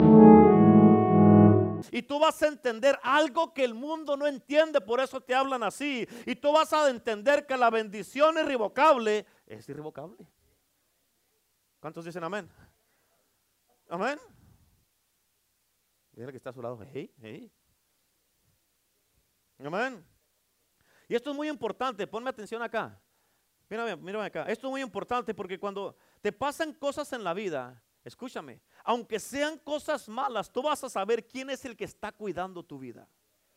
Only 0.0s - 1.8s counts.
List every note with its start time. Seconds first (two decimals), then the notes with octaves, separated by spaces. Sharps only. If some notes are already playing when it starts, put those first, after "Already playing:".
Already playing: E2 D#3 F#3 A3
0.15 G#4
0.44 A2 E3 G#3 F#4
1.01 G#2 E3 G#3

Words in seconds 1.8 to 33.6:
y tú vas a entender algo que el mundo no entiende, por eso te hablan así. Y tú vas a entender que la bendición irrevocable es irrevocable. ¿Cuántos dicen amén? Amén. Mira que está a su lado. Amén. Y esto es muy importante, ponme atención acá. Mírame, mírame acá. Esto es muy importante porque cuando te pasan cosas en la vida, escúchame, aunque sean cosas malas, tú vas a saber quién es el que está cuidando tu vida.